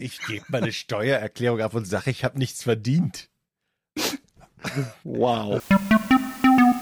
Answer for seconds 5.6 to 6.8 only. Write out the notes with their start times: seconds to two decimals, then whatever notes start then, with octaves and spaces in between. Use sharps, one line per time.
5.71 G3
5.91 A3
6.11 C4
6.44 C4
6.58 B3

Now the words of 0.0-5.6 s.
Ich gebe meine Steuererklärung ab und sage, ich habe nichts verdient. Wow.